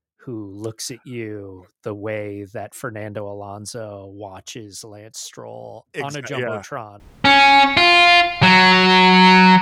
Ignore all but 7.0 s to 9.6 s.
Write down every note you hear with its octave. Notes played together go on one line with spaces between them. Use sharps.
C#4
F4
F#3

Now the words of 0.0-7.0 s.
who looks at you the way that Fernando Alonso watches Lance Stroll on a jumbotron